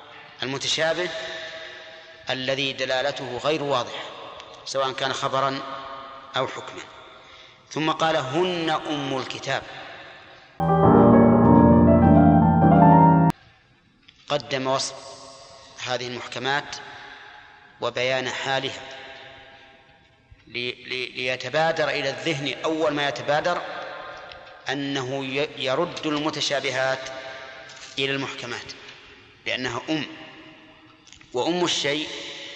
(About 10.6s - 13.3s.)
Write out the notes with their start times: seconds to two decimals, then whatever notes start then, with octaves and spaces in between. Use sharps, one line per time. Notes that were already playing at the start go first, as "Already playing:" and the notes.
Already playing: E2 G5
10.68 G4
10.83 A#1 A#2 G3 A#3 A4
10.93 A#4
11.03 D5
11.13 C#5
11.43 F1 F2 D3 F3 A#3 D5
11.57 C#5
11.72 D5
11.87 E5
12.02 G2 E3 A3 D4 G5
12.17 F5
12.32 G5
12.42 A5
12.62 G2 E3 G3 C#4 G5
12.71 F5
12.82 A5
12.92 A#5